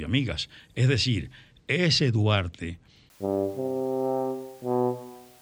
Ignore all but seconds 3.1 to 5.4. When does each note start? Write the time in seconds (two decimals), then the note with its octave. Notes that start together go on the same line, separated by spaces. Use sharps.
3.21 G2
3.57 C3
4.64 B2